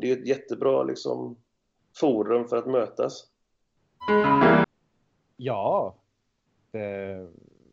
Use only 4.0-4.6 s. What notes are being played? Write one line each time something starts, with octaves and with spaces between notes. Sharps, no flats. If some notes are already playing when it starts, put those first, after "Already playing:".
Already playing: B5
G#3
C#3
E3 G3 A#3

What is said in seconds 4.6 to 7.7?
Ja, det,